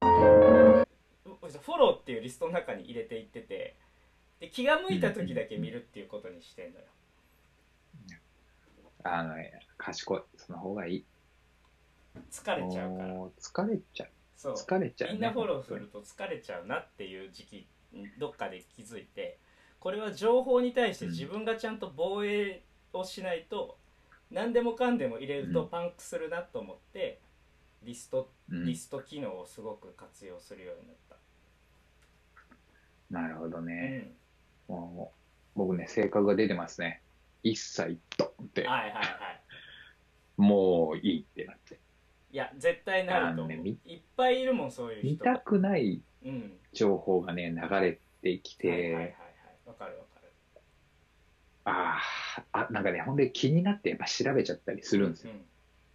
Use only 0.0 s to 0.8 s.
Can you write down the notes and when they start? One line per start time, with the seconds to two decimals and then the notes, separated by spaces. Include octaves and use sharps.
0.02 F2 A#5
0.17 D#3 C5
0.32 D#3
0.42 C#5
0.47 A#3
0.54 C5
0.63 A#3 C#5